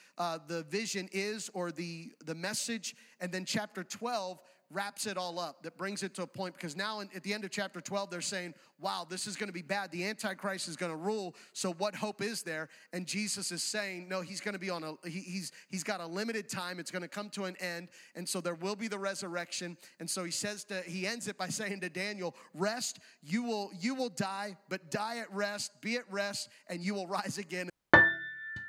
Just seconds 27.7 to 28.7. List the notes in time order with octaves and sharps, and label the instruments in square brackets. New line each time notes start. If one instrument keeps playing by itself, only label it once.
[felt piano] A6